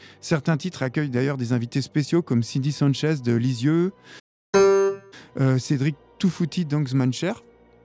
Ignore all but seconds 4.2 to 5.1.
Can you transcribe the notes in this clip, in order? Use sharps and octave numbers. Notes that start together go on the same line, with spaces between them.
G3